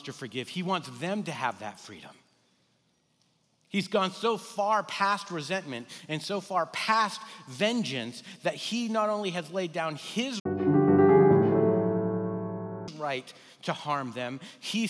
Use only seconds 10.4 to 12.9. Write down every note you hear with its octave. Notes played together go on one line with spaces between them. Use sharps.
G2 F#4
F#4
D3 F3
G4
G2 F#4
G4
D3 F3 G#4
G#4
A2
F#3 A3